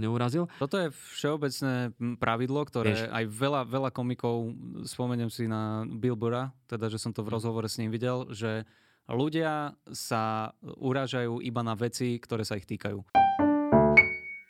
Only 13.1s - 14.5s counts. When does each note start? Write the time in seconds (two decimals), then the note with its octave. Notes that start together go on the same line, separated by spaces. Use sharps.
13.15 G5
13.39 D4
13.72 D2
13.97 C#7